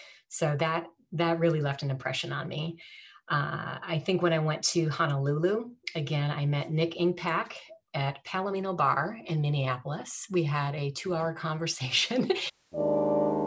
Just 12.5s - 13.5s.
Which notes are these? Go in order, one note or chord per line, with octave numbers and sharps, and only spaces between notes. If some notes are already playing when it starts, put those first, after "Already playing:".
D#2 D#3 G#3 D4 D5